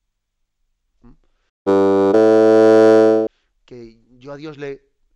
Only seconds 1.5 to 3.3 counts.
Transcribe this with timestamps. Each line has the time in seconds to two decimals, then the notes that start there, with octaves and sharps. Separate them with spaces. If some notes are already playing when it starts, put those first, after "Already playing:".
1.67 G2
2.13 A2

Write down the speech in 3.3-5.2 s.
Que yo a Dios le,